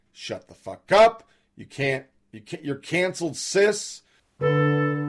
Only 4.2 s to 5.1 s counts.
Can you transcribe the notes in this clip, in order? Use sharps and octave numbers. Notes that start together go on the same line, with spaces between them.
D3 A4 B4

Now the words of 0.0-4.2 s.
Shut the fuck up. You can't, you can't, you're canceled, sis.